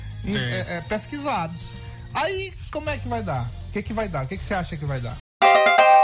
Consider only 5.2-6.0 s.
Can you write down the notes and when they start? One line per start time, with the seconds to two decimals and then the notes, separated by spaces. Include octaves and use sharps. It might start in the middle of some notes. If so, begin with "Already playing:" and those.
5.42 G4 C5 D#5 F5
5.55 D#5
5.66 F5
5.78 G4 C5 D#5 G5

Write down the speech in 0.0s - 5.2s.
em- é, é, pesquisados. Aí, como é que vai dar? O que, que vai dar? O que, que você acha que vai dar?